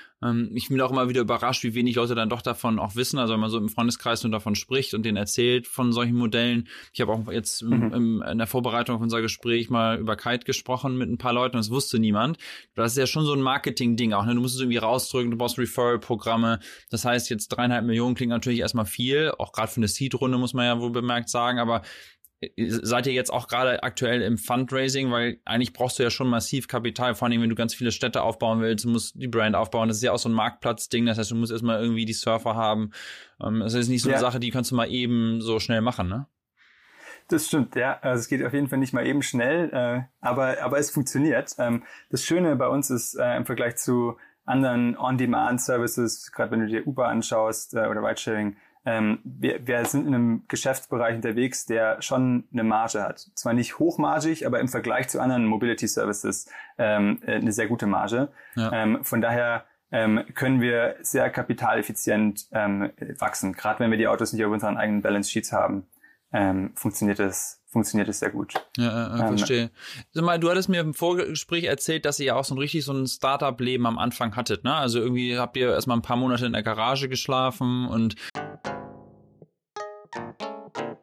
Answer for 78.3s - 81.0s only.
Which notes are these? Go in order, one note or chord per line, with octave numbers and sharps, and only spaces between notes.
G#1 D3 G4 F#5
G#1 C#2 C3 C#4 B4 F5
G#4 D#5
G#1 A#2 A5 A#5
G#3 A3 C#4 A4
A#2 D3 C4 E4 G#4 A#4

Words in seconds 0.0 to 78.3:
Ähm, ich bin auch immer wieder überrascht, wie wenig Leute dann doch davon auch wissen. Also wenn man so im Freundeskreis nur davon spricht und denen erzählt von solchen Modellen. Ich habe auch jetzt mhm. im, in der Vorbereitung auf unser Gespräch mal über Kite gesprochen mit ein paar Leuten und das wusste niemand. Das ist ja schon so ein Marketing-Ding auch. Ne? Du musst es irgendwie rausdrücken, du brauchst Referral-Programme. Das heißt, jetzt dreieinhalb Millionen klingt natürlich erstmal viel. Auch gerade für eine Seed-Runde muss man ja wohl bemerkt sagen. Aber seid ihr jetzt auch gerade aktuell im Fundraising, weil eigentlich brauchst du ja schon massiv Kapital, vor allem wenn du ganz viele Städte aufbauen willst, du musst die Brand aufbauen. Das ist ja auch so ein Marktplatzding, das heißt, du musst erstmal irgendwie die Surfer haben. Ähm, das ist nicht so eine ja. Sache, die kannst du mal eben so schnell machen, ne? Das stimmt, ja. Also es geht auf jeden Fall nicht mal eben schnell, äh, aber, aber es funktioniert. Ähm, das Schöne bei uns ist äh, im Vergleich zu anderen On-Demand-Services, gerade wenn du dir Uber anschaust äh, oder Ridesharing, ähm, wir, wir sind in einem Geschäftsbereich unterwegs, der schon eine Marge hat. Zwar nicht hochmargig, aber im Vergleich zu anderen Mobility Services ähm, äh, eine sehr gute Marge. Ja. Ähm, von daher ähm, können wir sehr kapitaleffizient ähm, wachsen. Gerade wenn wir die Autos nicht auf unseren eigenen Balance Sheets haben, ähm, funktioniert das funktioniert es sehr gut. Ja, äh, ähm, verstehe. Sag mal, du hattest mir im Vorgespräch erzählt, dass ihr ja auch so ein richtig so ein Startup-Leben am Anfang hattet, ne? Also irgendwie habt ihr erstmal ein paar Monate in der Garage geschlafen und